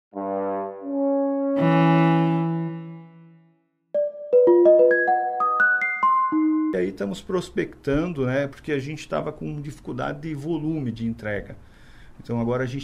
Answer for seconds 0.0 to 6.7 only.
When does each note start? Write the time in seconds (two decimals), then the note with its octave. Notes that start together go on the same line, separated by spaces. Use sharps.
0.15 G2
0.84 C#4
1.58 E3
3.95 D5
4.33 B4
4.47 F4
4.65 D#5
4.79 B4
4.91 G#6
5.08 F#5
5.40 D#6
5.60 F#6
5.82 C7
6.03 C6
6.32 D#4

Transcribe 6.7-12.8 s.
aí estamos prospectando, né? Porque a gente estava com dificuldade de volume de entrega. Então agora a gente